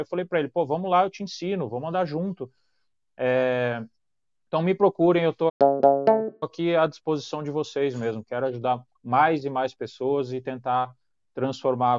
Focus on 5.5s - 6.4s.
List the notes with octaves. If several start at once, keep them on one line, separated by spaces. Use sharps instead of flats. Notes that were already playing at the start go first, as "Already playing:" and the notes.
C#3
C#3
A3